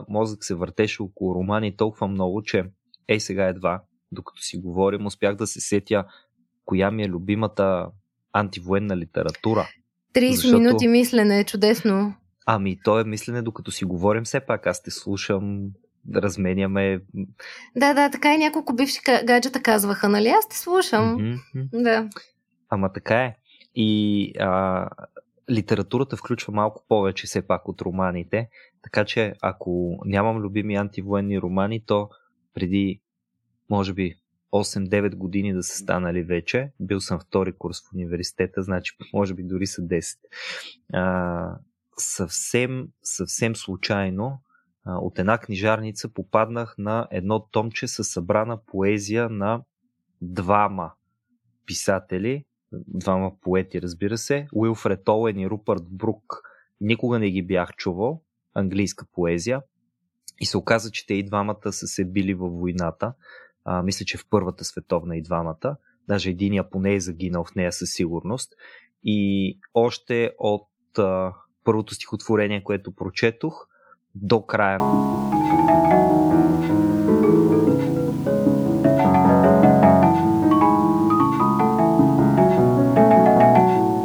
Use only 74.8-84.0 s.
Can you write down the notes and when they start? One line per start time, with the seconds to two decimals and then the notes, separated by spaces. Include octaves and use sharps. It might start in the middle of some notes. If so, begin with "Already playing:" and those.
Already playing: C#2 C#3 G#3 E5 F#5 A5 B5 C#6
74.93 C#3
75.12 C#2
75.32 D#3 G#5
75.41 A5
75.50 E2 G#5
75.59 A5
75.68 E5 G#5
75.71 E2
75.85 G#5
75.91 F#3 D#5 F#5
76.10 D#3
76.31 E2
76.50 E3
76.69 G#2
76.89 D#4
77.08 A3 F#4
77.23 G#4
77.28 E3
77.48 G#2 A4
77.67 C#3 B4
77.87 E2
77.96 B4
78.07 B3
78.26 G#3 C#5
78.46 C#3
78.66 E2
78.84 C#3 C#5 E5
78.99 F#5 A5
79.04 F#2
79.14 F#5 A5
79.25 F#2 B4 D#5
79.44 G#3 C#5 E5
79.63 C#3 D#5 F#5
79.82 F#2 E5 G#5
80.02 E3 F#5 A5
80.23 A2
80.42 D#4
80.51 C#6
80.61 G#3 G#5 B5
80.82 E3
81.01 A2
81.10 D#6
81.20 C#3 A5 C#6
81.40 C#2 B5 D#6
81.59 A3 F#5 A5
81.78 E3 E5 G#5
81.99 C#3
82.18 C#2
82.37 F#3 E5 G#5
82.57 B2
82.77 C#4
82.96 A3 E5 G#5
83.11 E5 G#5
83.16 F#3
83.26 D#5 F#5
83.36 B2 E5 G#5
83.55 F#3 F#5 A5
83.75 A2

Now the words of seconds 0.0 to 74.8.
мозък се въртеше около романи толкова много, че ей сега едва, докато си говорим, успях да се сетя коя ми е любимата антивоенна литература. 30 защото... минути мислене е чудесно. Ами, то е мислене, докато си говорим, все пак аз те слушам, да разменяме. Да, да, така и няколко бивши гаджета казваха, нали? Аз те слушам. Mm-hmm. Да. Ама така е. И а, литературата включва малко повече все пак от романите, така че ако нямам любими антивоенни романи, то преди, може би, 8-9 години да са станали вече. Бил съм втори курс в университета, значи може би дори са 10. А, съвсем, съвсем случайно а, от една книжарница попаднах на едно томче с събрана поезия на двама писатели, двама поети, разбира се, Уилфред Оуен и Рупърт Брук. Никога не ги бях чувал, английска поезия. И се оказа, че те и двамата са се били във войната. А, мисля, че в Първата световна и двамата. Даже единия поне е загинал в нея със сигурност. И още от а, първото стихотворение, което прочетох, до края